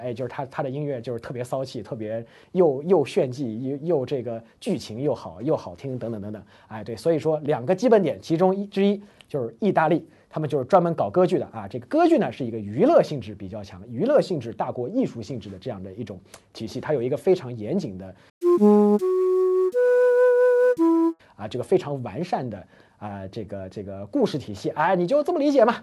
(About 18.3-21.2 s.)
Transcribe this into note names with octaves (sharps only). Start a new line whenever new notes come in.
F4
G#3
F#4
B4
E4